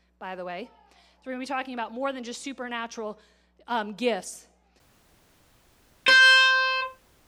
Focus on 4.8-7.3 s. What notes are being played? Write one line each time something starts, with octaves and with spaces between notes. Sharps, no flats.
C5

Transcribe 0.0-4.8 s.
by the way. So we're going to be talking about more than just supernatural um, gifts.